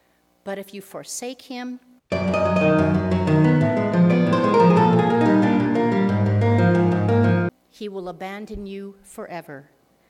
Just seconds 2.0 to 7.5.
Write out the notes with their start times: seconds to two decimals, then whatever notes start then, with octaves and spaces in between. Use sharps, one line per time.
2.12 F#2 D5
2.28 F#2
2.34 D#5
2.45 F#3
2.56 D#3 D#5
2.78 F#2
2.94 F#2
3.11 F#3
3.27 D#3
3.44 B3
3.61 A2
3.77 G#3
3.93 F3
4.10 B3 D5
4.27 A2
4.33 C5
4.44 G#3
4.54 A#4
4.60 F3
4.70 G#4
4.76 A#2 A4
4.93 A#2
4.99 G#4
5.10 A#3
5.21 G3 D#4
5.42 A#2 D4
5.60 A#2
5.75 A#3
5.92 G3
6.09 G#2
6.26 G#2
6.41 A#3
6.58 F3
6.75 G#2
6.92 G#2
7.08 A#3
7.24 F3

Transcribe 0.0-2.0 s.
But if you forsake him,